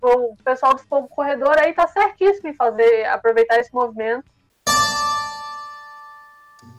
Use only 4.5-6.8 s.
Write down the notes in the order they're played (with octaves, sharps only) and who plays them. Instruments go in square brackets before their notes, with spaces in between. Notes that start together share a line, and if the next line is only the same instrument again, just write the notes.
[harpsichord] D5 A5